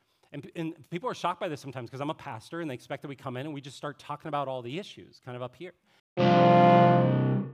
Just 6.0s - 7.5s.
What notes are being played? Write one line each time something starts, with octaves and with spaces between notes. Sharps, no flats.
C3 F3 G3 D4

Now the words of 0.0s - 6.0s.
and, and people are shocked by this sometimes because I'm a pastor and they expect that we come in and we just start talking about all the issues kind of up here.